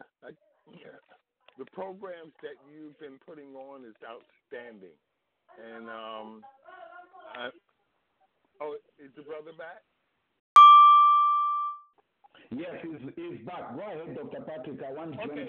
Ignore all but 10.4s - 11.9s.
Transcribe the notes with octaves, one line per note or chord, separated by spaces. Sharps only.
D6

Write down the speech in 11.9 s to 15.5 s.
Yes, he's, he's back. Go ahead, Dr. Patrick. I want Okay.